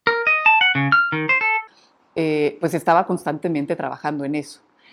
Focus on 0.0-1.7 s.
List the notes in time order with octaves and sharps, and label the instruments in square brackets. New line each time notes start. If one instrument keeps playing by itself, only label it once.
[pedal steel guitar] A#4
D#5
A5
F#5
C#3
F6
D#3
C5
A4